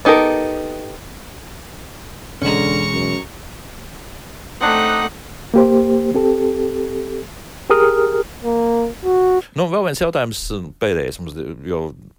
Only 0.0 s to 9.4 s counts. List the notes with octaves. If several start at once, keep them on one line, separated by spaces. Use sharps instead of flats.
B3 D#4 G4 A4 A#4
E1 D3 G#3 C#4 A#5 C#6
F#2
A3 C4 D4 D#4 F#5
A#3 G4 C5
C4 G4 A4
G4 G#4 A#4 D#6 F6
A#3
F#4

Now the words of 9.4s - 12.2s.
Nu, vēl viens jautājums pēdējais, mums, jo